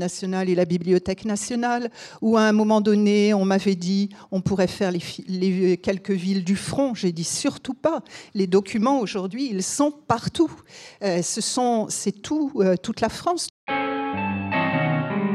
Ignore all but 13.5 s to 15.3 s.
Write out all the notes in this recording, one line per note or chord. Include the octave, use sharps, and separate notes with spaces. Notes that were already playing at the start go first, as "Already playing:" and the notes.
C#4 A4 C5 C#5 G#5
G2 A5
E3 C4 C#5 D#5 A5
B2 D#3 C#4 F#4
G3 G#3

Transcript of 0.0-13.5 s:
nationales et la Bibliothèque nationale, où à un moment donné, on m'avait dit on pourrait faire les, quelques villes du front. J'ai dit surtout pas. Les documents aujourd'hui, ils sont partout. Euh, ce sont, c'est tout, euh, toute la France,